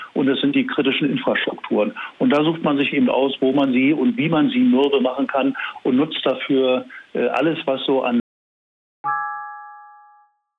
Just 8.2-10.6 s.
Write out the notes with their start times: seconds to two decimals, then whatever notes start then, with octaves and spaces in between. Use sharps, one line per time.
9.04 G#5 D6 E6 G#6